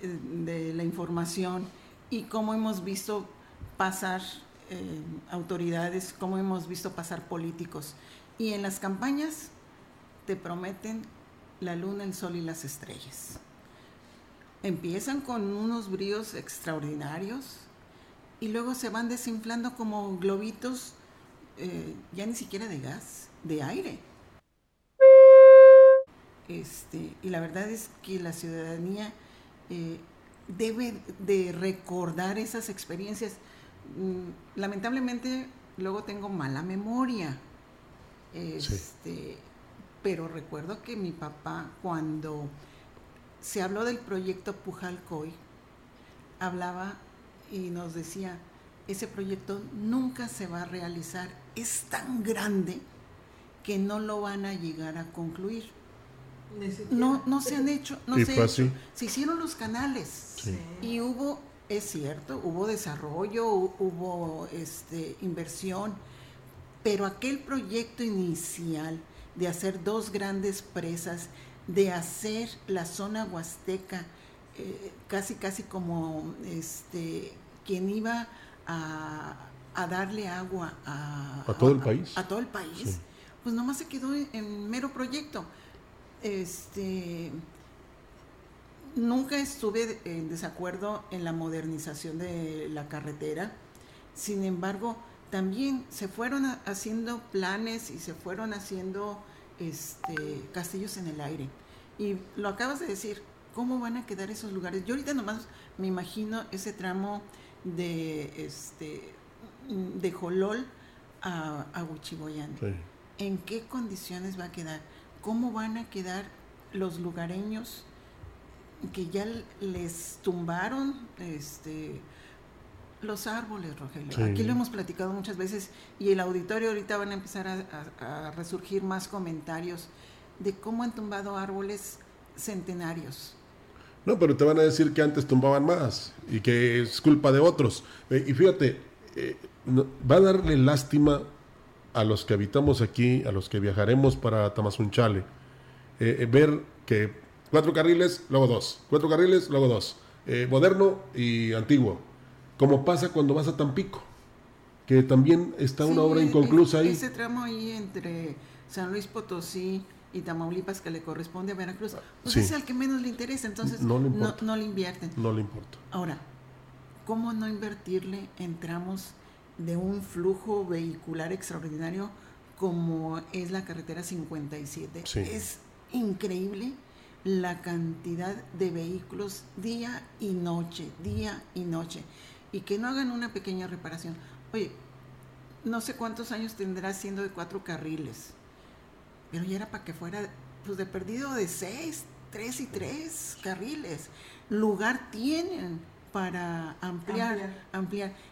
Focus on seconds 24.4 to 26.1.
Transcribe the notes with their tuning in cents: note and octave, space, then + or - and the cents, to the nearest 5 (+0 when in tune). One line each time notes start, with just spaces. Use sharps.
C5 +25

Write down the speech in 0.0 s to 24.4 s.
de la información y cómo hemos visto pasar eh, autoridades, cómo hemos visto pasar políticos. Y en las campañas te prometen la luna, el sol y las estrellas. Empiezan con unos bríos extraordinarios y luego se van desinflando como globitos, eh, ya ni siquiera de gas, de aire.